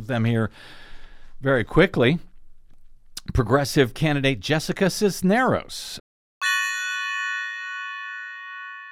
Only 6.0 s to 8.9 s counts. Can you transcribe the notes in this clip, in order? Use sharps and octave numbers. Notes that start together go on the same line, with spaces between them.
C#6 F#6 A6 A#6 D#7 F#7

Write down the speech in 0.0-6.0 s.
of them here very quickly. Progressive candidate Jessica Cisneros